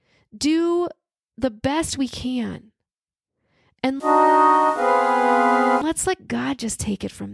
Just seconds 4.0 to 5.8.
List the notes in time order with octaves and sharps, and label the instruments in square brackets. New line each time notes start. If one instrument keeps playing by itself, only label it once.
[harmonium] D4 D#4 F#4 D#5
B3 C4 G#4 B4 F5